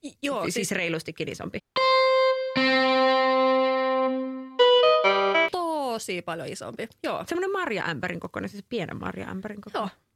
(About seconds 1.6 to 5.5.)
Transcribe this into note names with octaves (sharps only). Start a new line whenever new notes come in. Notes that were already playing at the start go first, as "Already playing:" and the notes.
C5
C4
B4
D#5
G3
E4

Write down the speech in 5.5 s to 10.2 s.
Tosi paljon isompi, joo. Semmoinen marjaämpärin kokoinen, siis pienen marjaämpärin kokoinen.